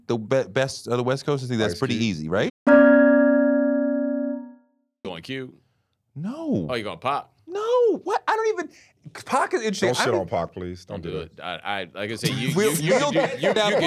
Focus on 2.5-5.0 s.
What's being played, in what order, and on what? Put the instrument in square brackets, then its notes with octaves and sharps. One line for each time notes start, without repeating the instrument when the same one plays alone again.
[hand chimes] B3 C#4 D5 A#5 F6 G#6